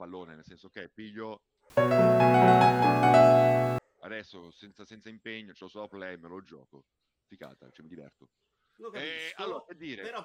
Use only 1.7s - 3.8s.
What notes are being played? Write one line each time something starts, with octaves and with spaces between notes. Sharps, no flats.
B2 C#5
E5
F#3 A3
B2 G#5
F#5
F#3 A3
F#5
B2 G#5
A3 D4 G#5
B2 F#5
E5